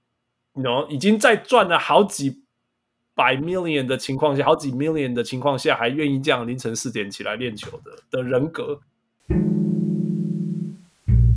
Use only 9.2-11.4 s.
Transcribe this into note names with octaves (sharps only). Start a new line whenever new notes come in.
D#3 F3 F#3 G#3
A#1 G2